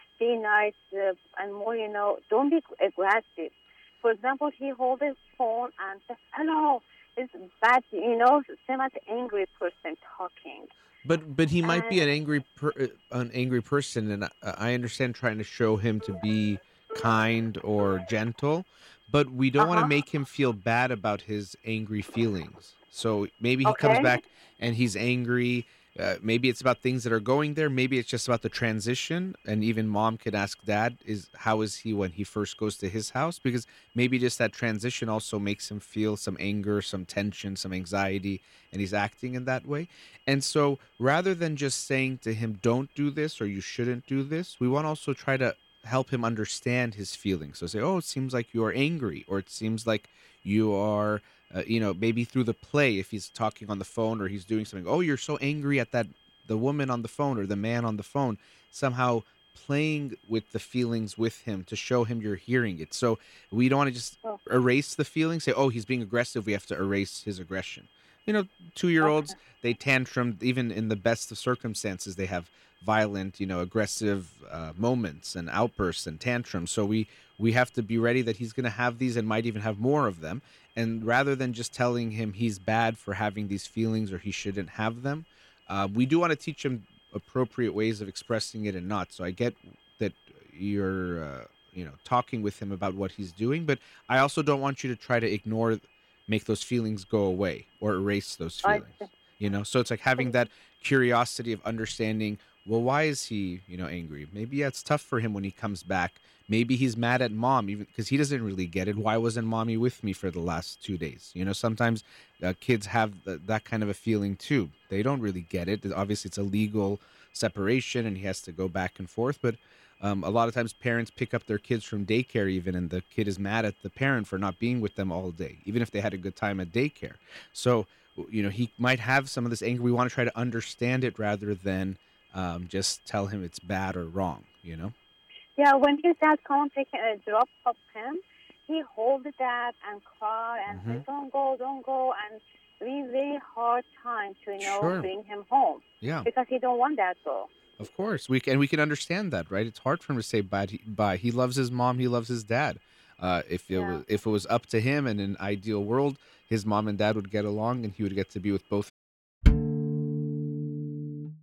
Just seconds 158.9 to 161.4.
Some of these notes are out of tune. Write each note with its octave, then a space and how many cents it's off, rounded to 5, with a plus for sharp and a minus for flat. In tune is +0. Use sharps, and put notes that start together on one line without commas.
D3 +10 A#3 -40